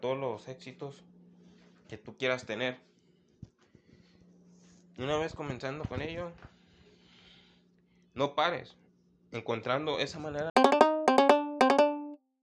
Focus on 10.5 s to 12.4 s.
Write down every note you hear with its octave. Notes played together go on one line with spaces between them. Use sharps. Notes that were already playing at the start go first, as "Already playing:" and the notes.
C4
C#4
D4
D#4
C4
C#4
D4
C4
C#4
D4